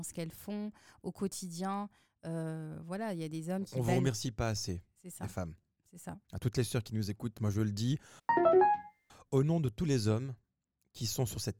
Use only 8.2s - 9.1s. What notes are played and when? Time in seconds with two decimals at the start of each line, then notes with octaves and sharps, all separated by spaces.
8.29 A#5
8.37 F4
8.45 E5
8.53 F#4
8.61 G#5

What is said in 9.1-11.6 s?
au nom de tous les hommes qui sont sur cette